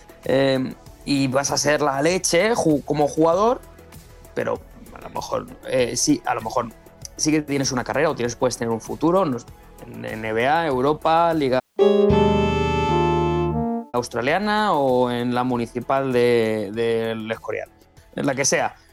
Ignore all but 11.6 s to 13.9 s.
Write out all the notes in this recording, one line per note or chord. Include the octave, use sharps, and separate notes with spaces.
G#3 G4 G#4 C#5
D#2 B2 F#3 D4 A4
D#2 F4
A#3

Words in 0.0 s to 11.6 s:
eh, y vas a ser la leche como jugador, pero a lo mejor. eh, sí, a lo mejor sí que tienes una carrera o tienes, puedes tener un futuro en NBA, Europa, Liga